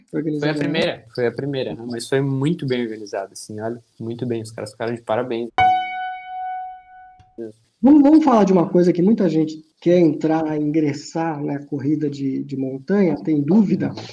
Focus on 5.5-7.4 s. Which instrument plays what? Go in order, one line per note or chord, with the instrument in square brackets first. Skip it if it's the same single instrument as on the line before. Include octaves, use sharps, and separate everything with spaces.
[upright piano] F#5